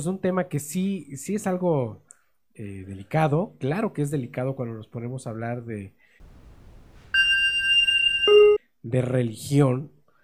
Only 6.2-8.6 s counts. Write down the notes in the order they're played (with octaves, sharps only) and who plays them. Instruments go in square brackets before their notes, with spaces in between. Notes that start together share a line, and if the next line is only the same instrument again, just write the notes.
[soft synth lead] G6 [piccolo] F7
[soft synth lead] G#4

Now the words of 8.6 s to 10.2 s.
religión,